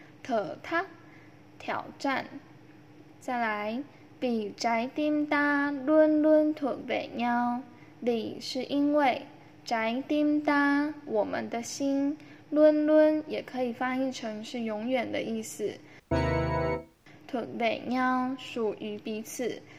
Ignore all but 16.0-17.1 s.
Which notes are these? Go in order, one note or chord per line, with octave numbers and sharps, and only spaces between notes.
D#2 C3 E4 B4 A#5 C#7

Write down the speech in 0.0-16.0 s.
特他挑战。再来，比宅丁大论论特别鸟，理是因为宅丁大，我们的心论论也可以翻译成是永远的意思。